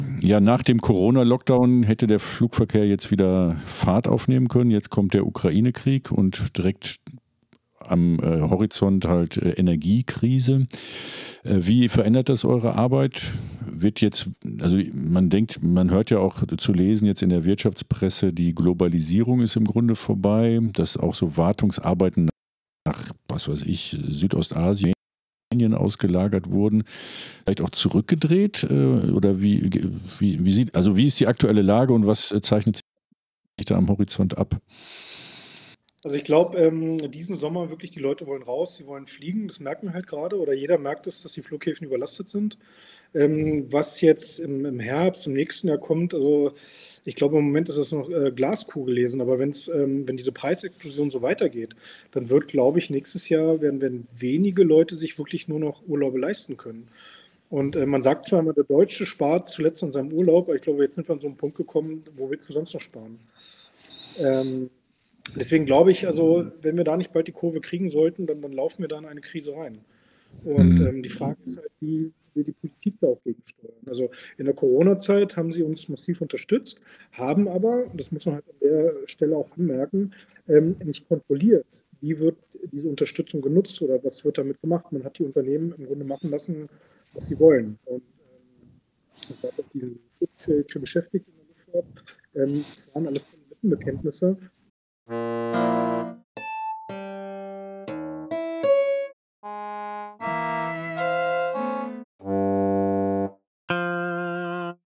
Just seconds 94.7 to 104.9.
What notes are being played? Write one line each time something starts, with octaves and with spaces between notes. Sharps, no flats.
A#2
F3 A#3 D4 E4
A5
G3
D#2
E4
C#5
G#3
E3 A#3 E5
C5 F5
A3 B3 C#4
G2
F3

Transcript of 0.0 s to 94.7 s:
Ja, nach dem Corona-Lockdown hätte der Flugverkehr jetzt wieder Fahrt aufnehmen können. Jetzt kommt der Ukraine-Krieg und direkt am äh, Horizont halt äh, Energiekrise. Äh, wie verändert das eure Arbeit? Wird jetzt, also man denkt, man hört ja auch zu lesen jetzt in der Wirtschaftspresse, die Globalisierung ist im Grunde vorbei, dass auch so Wartungsarbeiten nach, was weiß ich, Südostasien ausgelagert wurden, vielleicht auch zurückgedreht? Äh, oder wie, wie, wie sieht, also wie ist die aktuelle Lage und was zeichnet sich da am Horizont ab? Also ich glaube, ähm, diesen Sommer wirklich die Leute wollen raus, sie wollen fliegen, das merken wir halt gerade oder jeder merkt es, dass die Flughäfen überlastet sind. Ähm, was jetzt im, im, Herbst, im nächsten Jahr kommt, also ich glaube im Moment ist das noch äh, Glaskugel lesen, aber wenn's, ähm, wenn diese Preisexplosion so weitergeht, dann wird, glaube ich, nächstes Jahr werden, werden wenige Leute sich wirklich nur noch Urlaube leisten können. Und äh, man sagt zwar immer, der Deutsche spart zuletzt an seinem Urlaub, aber ich glaube, jetzt sind wir an so einen Punkt gekommen, wo willst du sonst noch sparen? Ähm, Deswegen glaube ich, also wenn wir da nicht bald die Kurve kriegen sollten, dann, dann laufen wir da in eine Krise rein. Und mhm. ähm, die Frage ist halt, wie wir die Politik da auch gegensteuern. Also in der Corona-Zeit haben sie uns massiv unterstützt, haben aber, das muss man halt an der Stelle auch anmerken, ähm, nicht kontrolliert, wie wird diese Unterstützung genutzt oder was wird damit gemacht. Man hat die Unternehmen im Grunde machen lassen, was sie wollen. Und ähm, es gab auch diesen Schutzschild für Beschäftigte. Ähm, das waren alles Lippenbekenntnisse